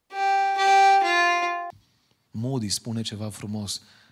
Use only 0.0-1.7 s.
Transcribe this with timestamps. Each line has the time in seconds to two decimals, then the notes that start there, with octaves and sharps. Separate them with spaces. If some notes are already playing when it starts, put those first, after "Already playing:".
0.12 G4
0.57 G4
1.03 F4